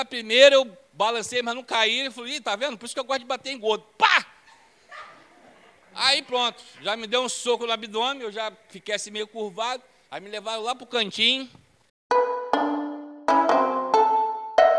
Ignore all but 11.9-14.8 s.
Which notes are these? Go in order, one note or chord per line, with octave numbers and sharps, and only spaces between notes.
B4
D4
C#4 E4
F#3 C4
A4
D#5 E5 F#5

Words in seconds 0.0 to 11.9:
a primeira, eu balancei, mas não caí. Ele falou: ih, tá vendo? Por isso que eu gosto de bater em gordo. Pá! Aí pronto, já me deu um soco no abdômen, eu já fiquei assim meio curvado. Aí me levaram lá para o cantinho,